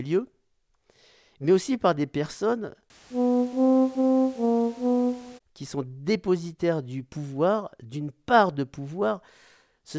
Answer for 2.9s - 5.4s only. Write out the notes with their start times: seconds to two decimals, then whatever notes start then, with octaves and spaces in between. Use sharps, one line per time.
3.13 B3
3.55 C4
3.97 C4
4.38 A#3
4.80 B3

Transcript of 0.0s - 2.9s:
lieu, mais aussi par des personnes